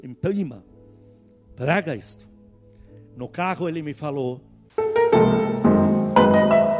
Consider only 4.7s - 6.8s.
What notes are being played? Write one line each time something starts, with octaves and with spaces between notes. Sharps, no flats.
A4
A#4
C#2 C3 F3 A#3 A4
F#2 D#3 G#3 C4
F#2 D#3 G#3 C4 B4
D#5
E5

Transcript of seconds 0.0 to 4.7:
Em prima, prega isto. No carro ele me falou: